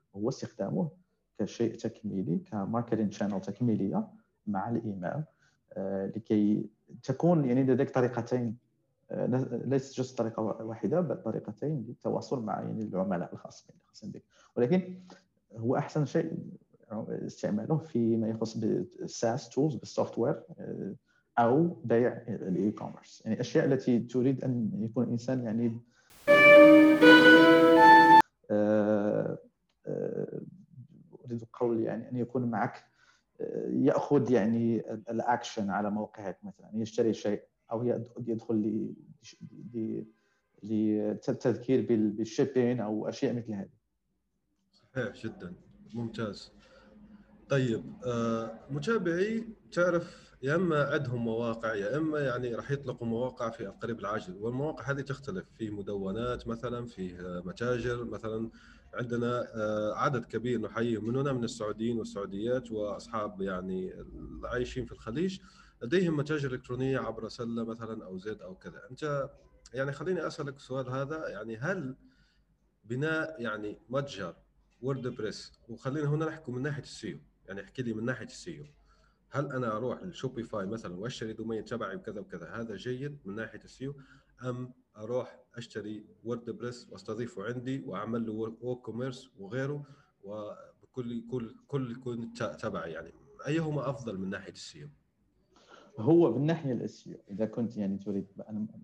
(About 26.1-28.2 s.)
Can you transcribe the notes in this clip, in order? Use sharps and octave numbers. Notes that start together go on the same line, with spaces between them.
D5
D#4
D#4 B4
E4
A5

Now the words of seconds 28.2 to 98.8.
آه، آه، أريد القول يعني أن يكون معك آه، يأخذ يعني الأكشن على موقعك مثلا يشتري شيء. أو يدخل للتذكير بالشيبين أو أشياء مثل هذه. صحيح جدا. ممتاز. طيب آه متابعي تعرف يا إما عندهم مواقع يا إما يعني راح يطلقوا مواقع في القريب العاجل والمواقع هذه تختلف. في مدونات مثلا في متاجر مثلا. عندنا آه عدد كبير نحييهم من هنا من السعوديين والسعوديات وأصحاب يعني العايشين في الخليج. لديهم متاجر إلكترونية عبر سلة مثلا أو زد أو كذا أنت يعني خليني أسألك السؤال هذا يعني هل بناء يعني متجر WordPress وخلينا هنا نحكي من ناحية ال SEO يعني احكي لي من ناحية ال SEO هل أنا أروح لل Shopify مثلا وأشتري domain تبعي وكذا وكذا هذا جيد من ناحية ال SEO أم أروح أشتري WordPress وأستضيفه عندي وأعمل له WooCommerce وغيره وبكل كل كل يكون تبعي يعني أيهما أفضل من ناحية ال SEO؟ هو من ناحية ال SEO إذا كنت يعني تريد ان